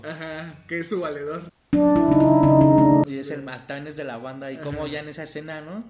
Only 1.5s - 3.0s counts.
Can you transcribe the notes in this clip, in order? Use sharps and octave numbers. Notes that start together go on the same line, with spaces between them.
F#3 D4
E4
C#3 D#4
E4
C#3 D#4
D#4
A3 D4